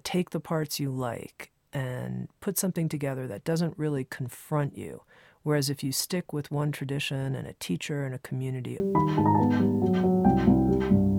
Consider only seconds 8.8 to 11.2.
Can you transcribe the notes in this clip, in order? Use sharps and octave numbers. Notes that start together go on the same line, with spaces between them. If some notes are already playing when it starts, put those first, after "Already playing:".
Already playing: G3
D#3 B5
G#2 A5
A#5
B3 A5
G3
F#3
F#3
C2 G5
C2
G3
G2